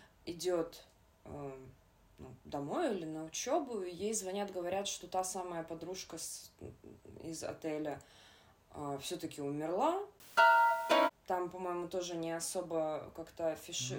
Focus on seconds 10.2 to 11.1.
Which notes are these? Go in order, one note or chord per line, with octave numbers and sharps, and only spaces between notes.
E5 A#5 F6 F#6
C#4 D#4 E4 B4